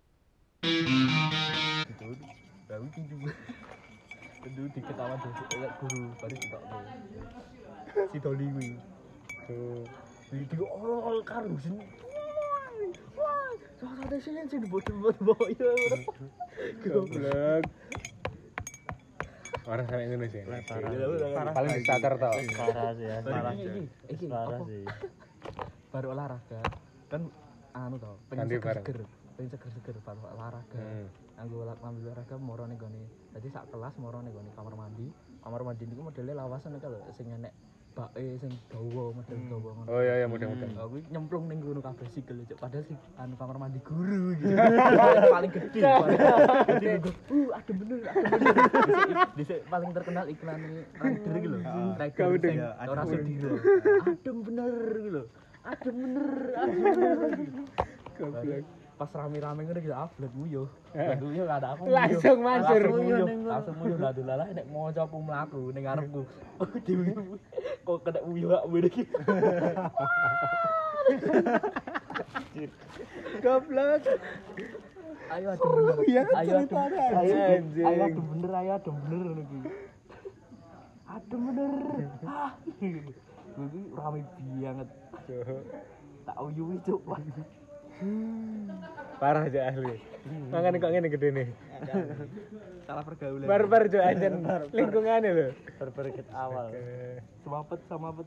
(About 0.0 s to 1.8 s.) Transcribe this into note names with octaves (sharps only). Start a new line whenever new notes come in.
E3
C3
D#3
D#3
D#3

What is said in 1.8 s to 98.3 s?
gitu baru tinju itu diketawa guru baru gitu. ditokno si Doli kuwi. Tuh di orol karo sini Wah, suara sih yang sih dibuat-buat bawa ya. Goblok. Orang sampai Indonesia. Parah. Paling di starter tau. Parah sih ya. Parah. Iki, Parah sih. baru olahraga kan anu tau pengen seger-seger pengen seger-seger baru olahraga Hmm. Anggo olah- ngambil olahraga moro ning gone dadi sak kelas moro ning gone kamar mandi kamar mandi niku modele lawasan iku lho sing enek bake sing dawa model dawa ngono Oh iya iya mudah-mudah. Aku nyemplung ning ngono kabeh sikil cuk padahal sing anu kamar mandi guru gitu. paling, gede. Paling gede. Uh, adem bener, adem bener. Dhisik- paling terkenal iklan rider gitu lho. Rider Kau sing ora Adem sedih. Adem bener gitu lho. Adem bener, adem bener. Goblok. Pas rame-rame ngene ah, blet nguyuh. Blet nguyuh gak ada aku. Langsung mansur. Langsung nguyuh, langsung nguyuh lah dulalah nek maca aku mlaku ning ngarepku. Oh, dewe kok kena nguyuh aku iki. Goblok. Ayo adem bener. iya ayo ceritanya, Ayo anjing. ayo adem bener, ayo adem bener ngono. Adem bener. Ah. Kuwi rame banget. Tak uyuhi cuk. Parah aja ahli. Makanya kok ngene gede nih. Salah pergaulan. Barbar jo anjen lingkungannya lho. Berperikit awal. Semapet samapet